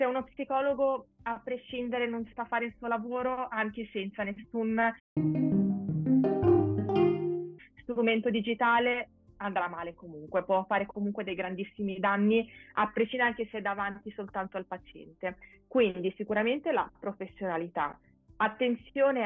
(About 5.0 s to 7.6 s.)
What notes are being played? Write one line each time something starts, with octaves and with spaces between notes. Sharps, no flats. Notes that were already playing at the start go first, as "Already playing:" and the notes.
D#3 D#4
C4 D#4
G3
G#2
D#3
C4
G3 D#4 G4
G#2 D#4 F4 G4
G#2
G#3
G4
D#3 F4